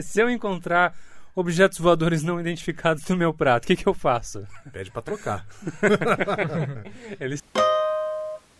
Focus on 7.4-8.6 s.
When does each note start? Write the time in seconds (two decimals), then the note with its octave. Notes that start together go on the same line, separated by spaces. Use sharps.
7.55 C5 D#5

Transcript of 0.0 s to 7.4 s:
se eu encontrar objetos voadores não identificados no meu prato, o que, que eu faço? Pede para trocar. Eles